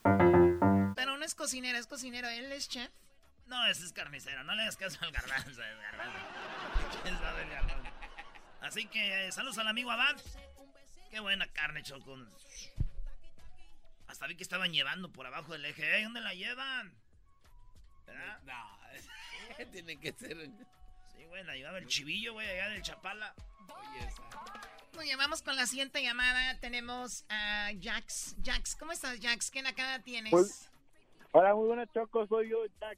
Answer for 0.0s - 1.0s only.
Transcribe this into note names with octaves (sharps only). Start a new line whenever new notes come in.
G2
F2
F2
G2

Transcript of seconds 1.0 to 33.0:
Pero no es cocinero, es cocinero. Él es chef. No, ese es carnicero, no le hagas caso al garbanzo. es garbanzo. ¿Quién sabe de garbanzo? Así que eh, saludos al amigo Abad. Qué buena carne, Choco. Hasta vi que estaban llevando por abajo del eje. ¿Dónde la llevan? ¿Verdad? No, tiene que ser. Sí, güey, la llevaba el chivillo, güey, allá del Chapala. Bien, vamos con la siguiente llamada. Tenemos a Jax. Jax, ¿cómo estás, Jax? ¿Qué nacada tienes? Pues- Hola, muy buenas, Choco. Soy yo, Jack.